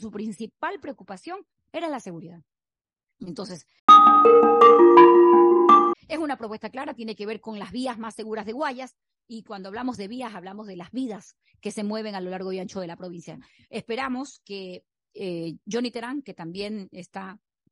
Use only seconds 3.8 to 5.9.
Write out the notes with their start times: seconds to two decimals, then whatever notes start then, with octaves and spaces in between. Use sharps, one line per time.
3.88 D4 D#6
4.07 D4
4.25 A#4
4.43 D4
4.61 A#4 D6
4.79 F4
4.97 F4 B5
5.15 F4
5.33 D4
5.51 F#4
5.69 D4 D6